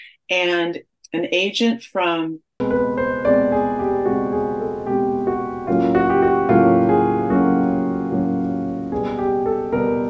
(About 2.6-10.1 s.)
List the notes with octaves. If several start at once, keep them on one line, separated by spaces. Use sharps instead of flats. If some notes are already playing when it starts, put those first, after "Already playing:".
Already playing: B2 G#3 C4 B4
B4
C5
B2 G#3 C4 D5
G#4
G4
B2 G#3 C4 F#4
G#4
A4
B2 G#3 C4 G4
F#4
A2 F#3 A#3 C#4 F4
F#4
G4
F#4
A2 F#3 A#3 C#4 F4
G#4
A2 F#3 A#3 C#4 F#4
A2 F#3 A#3 C#4
B2 G3 B3 G#4
G4
A4
B2 G3 B3 A#4